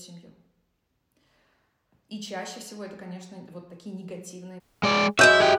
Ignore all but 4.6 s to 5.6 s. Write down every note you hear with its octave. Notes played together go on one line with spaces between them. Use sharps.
G#3 D5
F#2 G#3 E4 F#4 E5 G6
G4 G#4 G5 F#6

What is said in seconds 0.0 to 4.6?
семью. И чаще всего это, конечно, вот такие негативные